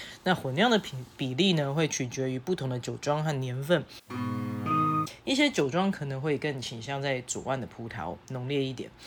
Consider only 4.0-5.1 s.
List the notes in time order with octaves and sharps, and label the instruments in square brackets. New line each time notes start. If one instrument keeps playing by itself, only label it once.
[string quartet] G#2 [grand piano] B2
[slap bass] D#3 [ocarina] D#6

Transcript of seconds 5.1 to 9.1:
一些酒庄可能会更倾向在左岸的葡萄浓烈一点，